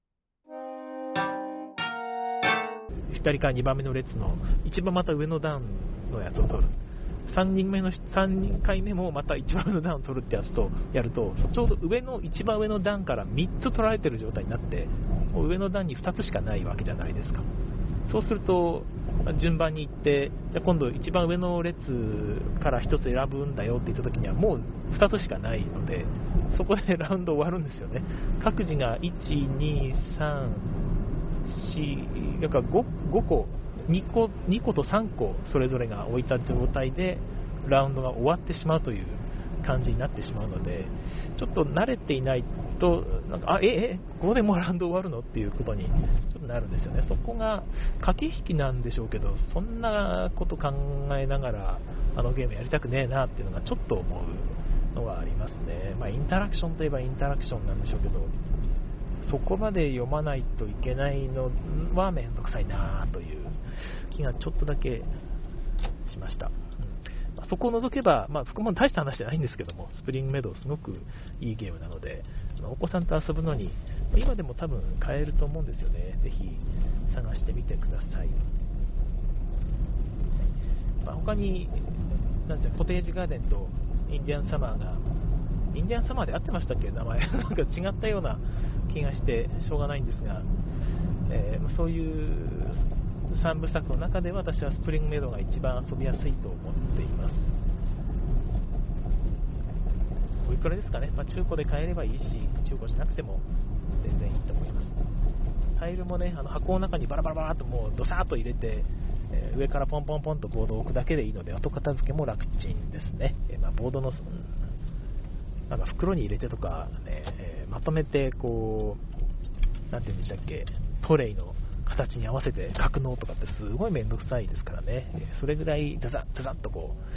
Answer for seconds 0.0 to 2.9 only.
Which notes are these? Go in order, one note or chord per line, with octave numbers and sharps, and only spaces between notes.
C4 D#4
G3
A#3 A#4 F#5 A#5
A3 G4 A4